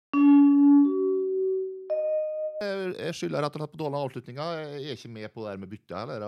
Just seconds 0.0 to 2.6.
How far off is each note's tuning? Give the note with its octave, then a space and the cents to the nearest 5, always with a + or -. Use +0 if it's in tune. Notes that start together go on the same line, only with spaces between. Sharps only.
C#4 +45
F#4 +40
D#5 -10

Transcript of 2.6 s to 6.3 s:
Jeg, jeg skylder rett og slett på dårlige avslutninger. Jeg er ikke med på det her med bytte heller.